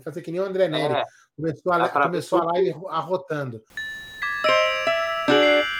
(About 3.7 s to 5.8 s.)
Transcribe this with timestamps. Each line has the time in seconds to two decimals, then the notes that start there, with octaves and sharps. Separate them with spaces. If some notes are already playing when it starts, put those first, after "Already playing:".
3.77 A6
4.22 D6 G#6 B6
4.44 C5 D#5 E6 D7 F7
4.87 E5
5.28 D4 F#4 G#4 G6 F#7
5.43 F#6 C7